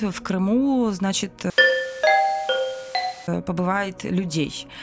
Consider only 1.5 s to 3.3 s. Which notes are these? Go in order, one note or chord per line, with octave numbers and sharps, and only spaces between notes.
C5 A6
D#5 G5
C5
F#5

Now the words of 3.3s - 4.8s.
побывает людей.